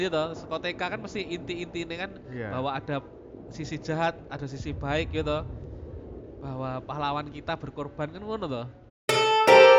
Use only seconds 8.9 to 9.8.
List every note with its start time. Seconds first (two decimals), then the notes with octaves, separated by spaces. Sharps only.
9.09 A4
9.47 G4 A4 A#4 C5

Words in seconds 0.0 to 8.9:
gitu teko TK kan mesti inti-intinya kan Iya. bahwa ada sisi jahat ada sisi baik gitu bahwa pahlawan kita berkorban kan ngono toh